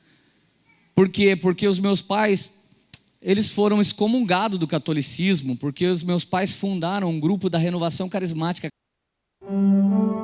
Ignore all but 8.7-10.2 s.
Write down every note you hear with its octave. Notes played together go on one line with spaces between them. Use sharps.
G3
A3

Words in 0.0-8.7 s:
Por quê? Porque os meus pais, eles foram excomungados do catolicismo, porque os meus pais fundaram um grupo da renovação carismática